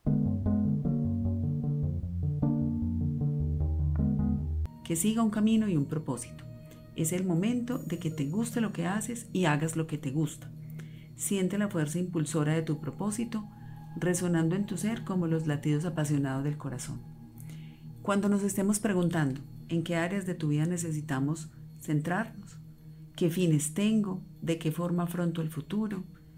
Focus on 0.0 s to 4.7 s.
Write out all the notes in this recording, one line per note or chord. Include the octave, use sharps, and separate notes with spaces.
D3 G#3 B3
F#2
F#2 G#3 B3
D3
D3 F#3 A#3
F#2
F#2
D3
D3
F2
F2
D3
D3 A#3 D4
F2
F2
D3
D3
D#2
D#2
D3
D3 G#3 B3
D#2 G#3 B3
D#2